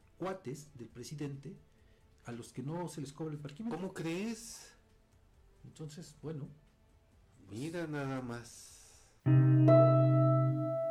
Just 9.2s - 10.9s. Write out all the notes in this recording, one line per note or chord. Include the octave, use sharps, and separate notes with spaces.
C3 D#4
E5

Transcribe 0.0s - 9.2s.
cuates del presidente, a los que no se les cobra el parquímetro. ¿Cómo crees? Entonces, bueno. Mira nada más.